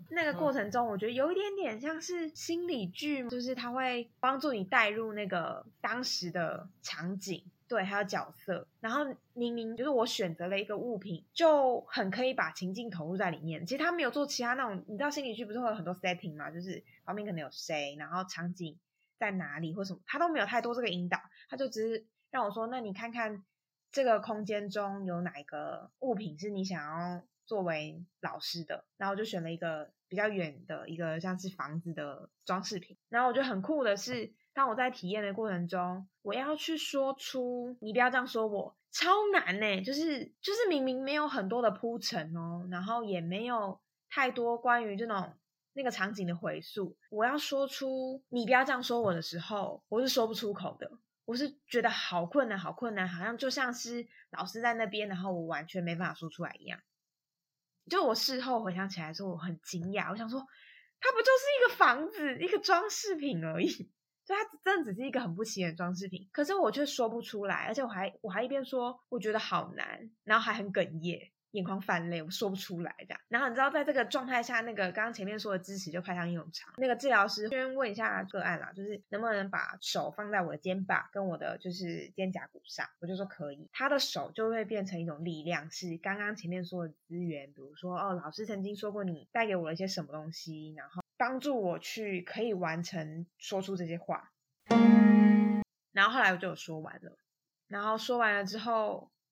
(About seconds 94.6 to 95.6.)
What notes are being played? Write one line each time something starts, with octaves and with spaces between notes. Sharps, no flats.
G#3 A#3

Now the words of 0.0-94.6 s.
那个过程中，我觉得有一点点像是心理剧，就是他会帮助你带入那个当时的场景，对，还有角色。然后明明就是我选择了一个物品，就很可以把情境投入在里面。其实他没有做其他那种，你知道心理剧不是会有很多 setting 吗？就是旁边可能有谁，然后场景在哪里或什么，他都没有太多这个引导，他就只是让我说，那你看看。这个空间中有哪一个物品是你想要作为老师的？然后我就选了一个比较远的一个像是房子的装饰品。然后我觉得很酷的是，当我在体验的过程中，我要去说出“你不要这样说我”，超难呢。就是就是明明没有很多的铺陈哦，然后也没有太多关于这种那个场景的回溯，我要说出“你不要这样说我”的时候，我是说不出口的。我是觉得好困难，好困难，好像就像是老师在那边，然后我完全没办法说出来一样。就我事后回想起来的时候，我很惊讶，我想说，它不就是一个房子，一个装饰品而已？它真的只是一个很不起眼的装饰品，可是我却说不出来，而且我还我还一边说，我觉得好难，然后还很哽咽。眼眶泛泪，我说不出来这样。然后你知道，在这个状态下，那个刚刚前面说的支持就派上用场。那个治疗师先问一下个案啦，就是能不能把手放在我的肩膀跟我的就是肩胛骨上，我就说可以。他的手就会变成一种力量，是刚刚前面说的资源，比如说哦，老师曾经说过你带给我了一些什么东西，然后帮助我去可以完成说出这些话。